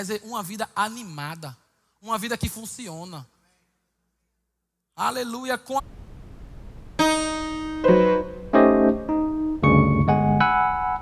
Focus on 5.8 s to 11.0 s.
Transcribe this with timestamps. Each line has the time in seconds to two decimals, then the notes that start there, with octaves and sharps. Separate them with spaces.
6.99 D#4
7.84 F#3 B4 C5
8.53 A3 C#4 D#4 G4 C5 D#5
9.09 D#4
9.63 D2 G2 C#3 C#6 C#7
10.07 G1 G#3 F#5 G#5
10.40 F#5 G#5 B5 E6 F#6